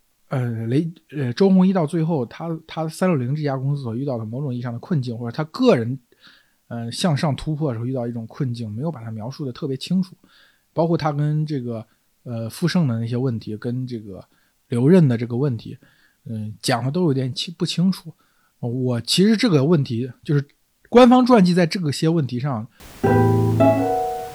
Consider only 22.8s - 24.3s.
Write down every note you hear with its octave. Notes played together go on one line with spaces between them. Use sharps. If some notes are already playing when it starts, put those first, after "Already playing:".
E2 A2 G4 B4
C#4 E5
A#4 B4 F#5